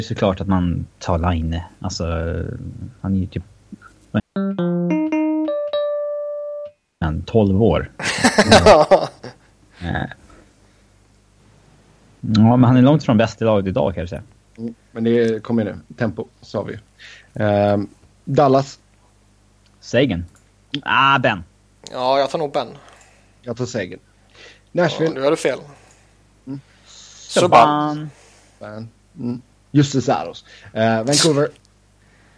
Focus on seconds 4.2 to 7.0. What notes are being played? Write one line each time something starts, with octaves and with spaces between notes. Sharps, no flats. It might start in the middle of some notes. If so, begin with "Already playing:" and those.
G3
F3
D#4
D#4
D5
D5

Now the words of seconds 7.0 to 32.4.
är han, 12 år. Ja, men han är långt från bäst i laget idag kan jag säga. Mm, men det kommer nu. Tempo, sa vi. Ehm, Dallas. Sagan. Ah, Ben. Ja, jag tar nog Ben. Jag tar Sagan. Ja, Nashville. du hade fel. Subban. Fan. Mm. Justus Saros. Eh, Vancouver.